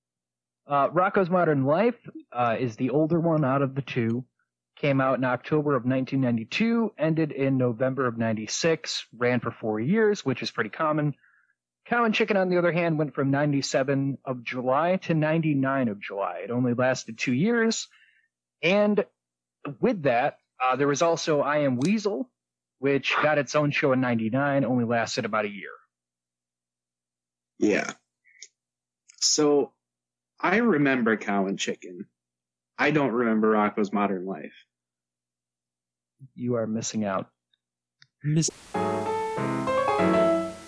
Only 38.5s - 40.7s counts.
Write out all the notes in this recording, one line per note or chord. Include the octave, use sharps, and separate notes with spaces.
G#2 F#3 A3 G#4 G#5
A4 A5
C3 E3 G#3
C5 C6
C#5 C#6
G#4 G#5
F#2 E3 A3 E4 E5
E4 E5